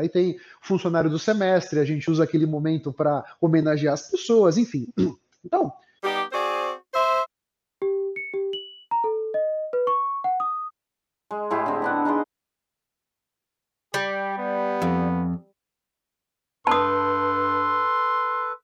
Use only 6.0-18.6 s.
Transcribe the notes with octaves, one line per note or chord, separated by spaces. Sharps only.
G3 B3 D#4 G4
C4 F#4 G#4 C5 D5
C5 E5
G4
C#7
G4
F#7
A#5
A4
D#5
B4
C#6
F#5
D#6
G#3
A2 G#3 E4 G4
D3 C4
B3 D4 F#5
D#4 G#4 D5 C6
G3 G4
B3
F2
G2 A4 B4 A5 C6 D#6